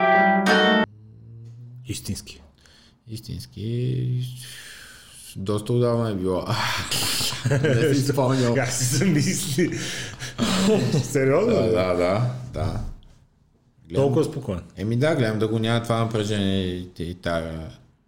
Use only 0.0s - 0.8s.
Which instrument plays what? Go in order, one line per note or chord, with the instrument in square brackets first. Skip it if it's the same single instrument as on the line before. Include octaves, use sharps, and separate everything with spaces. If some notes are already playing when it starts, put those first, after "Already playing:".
Already playing: [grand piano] F#3 [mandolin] E4 G4
[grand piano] G3
[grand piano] A#3 [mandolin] D#4 F#4 A4
[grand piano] A3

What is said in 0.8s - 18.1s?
Истински. Истински. Доста отдавна е било. Не си спомням. Как си замисли? Сериозно? Да, да, да, да. Гледам. Толкова спокоен. Еми да, гледам да го няма това напрежение и, и тая.